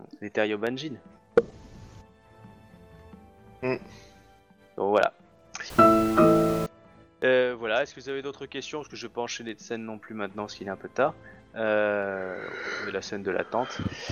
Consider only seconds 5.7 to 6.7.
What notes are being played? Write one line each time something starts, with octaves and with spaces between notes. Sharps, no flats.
A2 E5 E6
E3 A3 D#5 D#6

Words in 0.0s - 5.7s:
les terres Yobanjin. Hmm. Donc voilà.